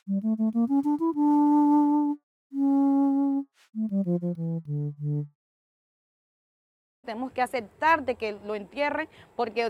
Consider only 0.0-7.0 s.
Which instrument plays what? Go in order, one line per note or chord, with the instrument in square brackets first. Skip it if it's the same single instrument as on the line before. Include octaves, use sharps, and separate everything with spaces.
[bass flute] G3
A3
A3
A#3
C#4
D4
E4
D4
C#4
A3
G3
F3
F3
E3
D3
D3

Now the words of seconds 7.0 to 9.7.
tenemos que aceptar de que lo entierren, porque